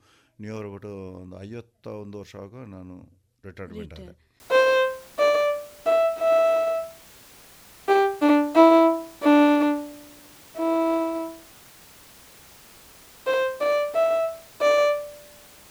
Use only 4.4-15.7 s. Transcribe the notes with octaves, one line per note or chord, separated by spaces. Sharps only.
C5
D5
E5
E5
G4
D4
E4
D4
E4
C5
D5
E5
D5